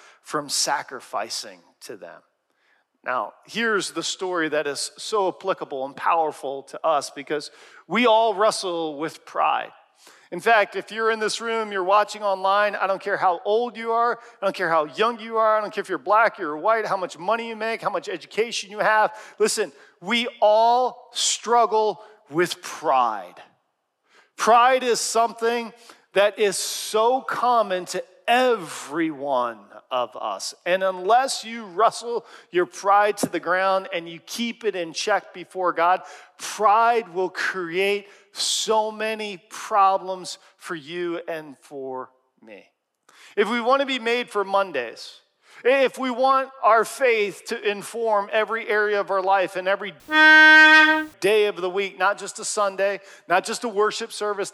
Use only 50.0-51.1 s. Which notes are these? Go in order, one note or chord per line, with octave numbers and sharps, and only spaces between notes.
D#4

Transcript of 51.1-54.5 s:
day of the week, not just a Sunday, not just a worship service,